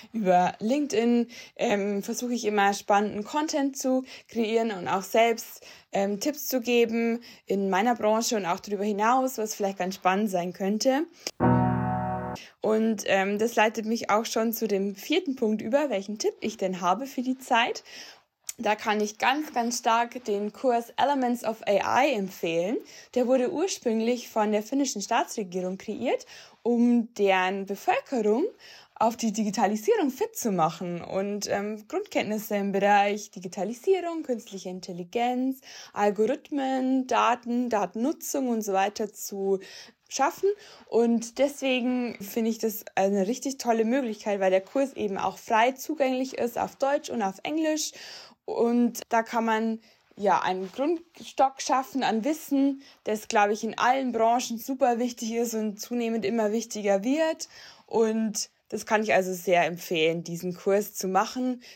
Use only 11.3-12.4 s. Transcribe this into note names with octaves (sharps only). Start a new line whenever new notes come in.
E2 B2 F#3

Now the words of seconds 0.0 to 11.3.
über LinkedIn ähm, versuche ich immer spannenden Content zu kreieren und auch selbst ähm, Tipps zu geben in meiner Branche und auch darüber hinaus, was vielleicht ganz spannend sein könnte.